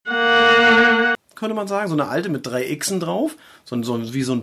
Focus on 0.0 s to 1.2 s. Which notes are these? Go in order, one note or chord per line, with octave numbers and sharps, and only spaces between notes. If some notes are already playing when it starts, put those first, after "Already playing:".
A#3 F#5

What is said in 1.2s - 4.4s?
könnte man sagen, so eine alte mit drei Xen drauf, so, so wie so ein